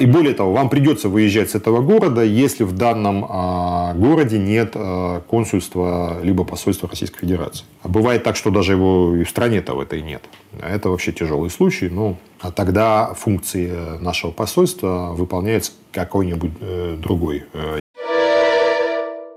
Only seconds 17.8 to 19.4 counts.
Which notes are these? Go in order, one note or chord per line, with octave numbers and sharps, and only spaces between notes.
E4 A#4 B4 D5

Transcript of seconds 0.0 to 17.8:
И более того, вам придется выезжать с этого города, если в данном а, городе нет а, консульства либо посольства Российской Федерации. А бывает так, что даже его и в стране-то в этой нет. Это вообще тяжелый случай, но а тогда функции нашего посольства выполняются какой-нибудь э, другой э,